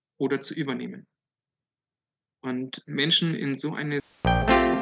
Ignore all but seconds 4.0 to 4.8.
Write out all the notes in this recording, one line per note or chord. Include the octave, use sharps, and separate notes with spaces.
A#1 G5
A3 C4 F4 G4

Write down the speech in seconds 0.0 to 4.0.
oder zu übernehmen. Und Menschen in so eine